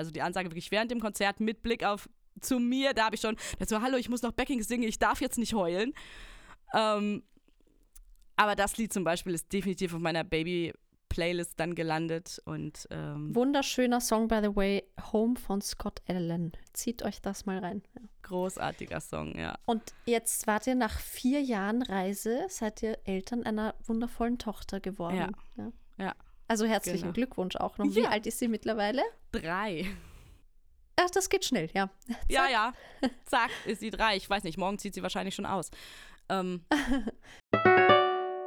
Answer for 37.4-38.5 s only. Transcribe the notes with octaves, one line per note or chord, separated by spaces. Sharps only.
E5
F#4
C#5
D5